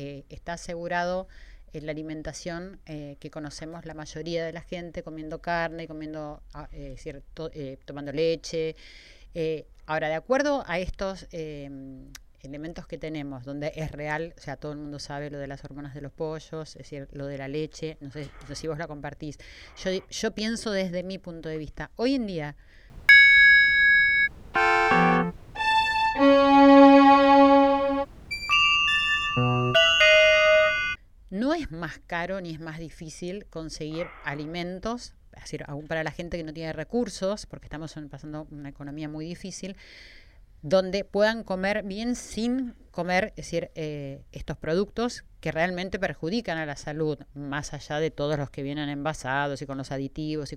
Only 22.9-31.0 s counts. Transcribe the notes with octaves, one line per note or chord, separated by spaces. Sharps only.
G#6 C#7
F4 A4 G5
F3 B3 G4 C#5
A5
C#4
D7
D6 E7 F7
A6
B2
E5 F#6 F7 F#7
D#5 F#6 C7 D#7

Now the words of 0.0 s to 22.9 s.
está asegurado la alimentación que conocemos la mayoría de la gente comiendo carne, comiendo, ah, tomando leche, eh, ahora, de acuerdo a estos eh, elementos que tenemos, donde es real, o sea, todo el mundo sabe lo de las hormonas de los pollos, es decir, lo de la leche, no sé, si vos la compartís. Yo, yo pienso desde mi punto de vista, hoy en día,